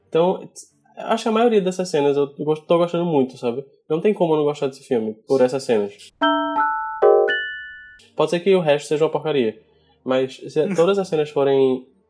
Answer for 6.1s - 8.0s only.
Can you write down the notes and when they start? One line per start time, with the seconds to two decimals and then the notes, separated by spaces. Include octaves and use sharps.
6.21 D4 E5 A#5 E6 G6 G7
6.56 A5 E6 F#6
7.02 F#4 G#4 A#4 C#5 D#5 G5
7.28 F#6 A6 F#7